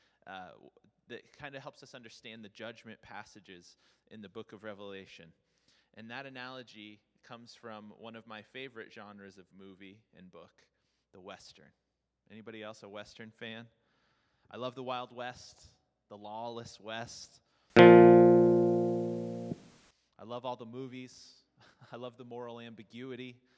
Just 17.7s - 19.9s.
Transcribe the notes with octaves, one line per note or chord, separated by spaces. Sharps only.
A#2 F3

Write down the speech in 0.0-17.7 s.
Uh, that kind of helps us understand the judgment passages in the book of Revelation. And that analogy comes from one of my favorite genres of movie and book, the Western. Anybody else a Western fan? I love the Wild West, the lawless West.